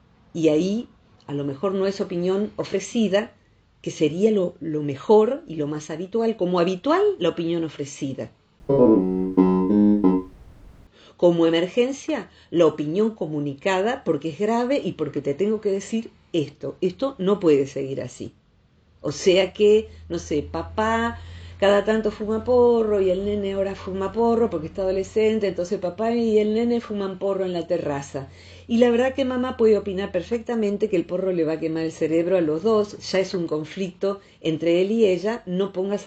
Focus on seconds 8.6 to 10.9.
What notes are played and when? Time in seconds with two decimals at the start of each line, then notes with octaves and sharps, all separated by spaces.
8.69 C#3
8.78 B2
8.86 A2
8.95 F#2
9.37 F#2
9.69 G#2
10.03 F#2